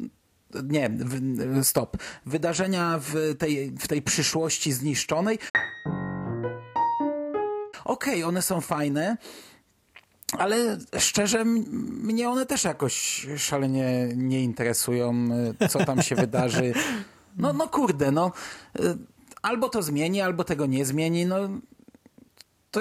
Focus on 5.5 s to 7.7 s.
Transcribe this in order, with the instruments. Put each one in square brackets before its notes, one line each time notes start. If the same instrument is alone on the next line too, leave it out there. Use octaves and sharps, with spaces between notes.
[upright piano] A#6
F#1
A#2
B4
A#5
D4
G#4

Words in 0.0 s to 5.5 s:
nie, stop. Wydarzenia w tej, w tej przyszłości zniszczonej,